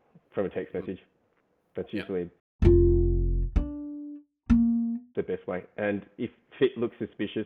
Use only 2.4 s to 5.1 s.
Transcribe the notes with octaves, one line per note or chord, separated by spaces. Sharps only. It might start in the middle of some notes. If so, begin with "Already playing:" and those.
F1 F4
D4
A#3